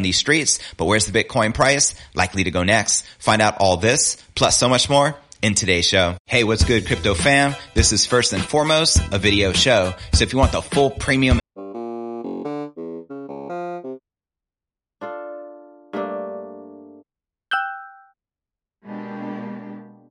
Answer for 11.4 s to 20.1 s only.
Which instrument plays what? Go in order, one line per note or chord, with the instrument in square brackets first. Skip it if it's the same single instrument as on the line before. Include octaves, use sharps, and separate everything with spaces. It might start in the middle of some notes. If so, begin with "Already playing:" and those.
[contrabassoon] G2
A#2
F#1
D3
E2
C#3
C#2
F3
C3
[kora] D4 F4 A4
G2 A3 A#3 D4
[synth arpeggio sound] G5 E6 F#6 G6
[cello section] B2 G#3 A#3 D4 G4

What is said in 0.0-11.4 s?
these streets, but where's the Bitcoin price? Likely to go next. Find out all this, plus so much more in today's show. Hey, what's good crypto fam? This is first and foremost a video show. So if you want the full premium